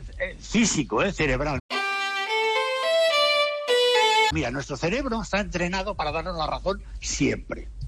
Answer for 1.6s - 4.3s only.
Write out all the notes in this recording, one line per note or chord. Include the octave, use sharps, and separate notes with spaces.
G4
A4
C5
E5
D5
B4
A4